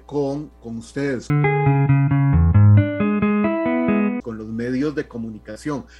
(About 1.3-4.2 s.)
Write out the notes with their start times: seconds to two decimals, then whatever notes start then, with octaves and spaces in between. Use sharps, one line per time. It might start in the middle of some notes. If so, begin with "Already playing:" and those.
Already playing: D3
1.44 G#4
1.66 C#3
1.89 C#3
2.11 C#3
2.33 E2
2.54 G#2
2.77 D4
3.00 G#3
3.22 G#3
3.44 E4
3.66 B3
3.88 G#3